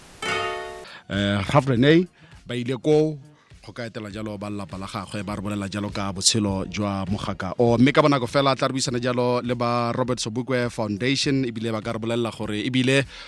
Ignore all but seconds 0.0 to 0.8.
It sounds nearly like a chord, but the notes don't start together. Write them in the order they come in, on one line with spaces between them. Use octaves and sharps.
A4 F#4 F5 D#5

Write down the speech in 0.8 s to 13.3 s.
uh, Ravrenay ba ile ko go ka etela jalo ba lelapa la gagwe ba re bolela jalo ka botshelo jwa mogaka o. Mme ka bonako fela tla re buisana jalo le ba robert sobukwe foundation ebile ba ka re bolelela gore ebile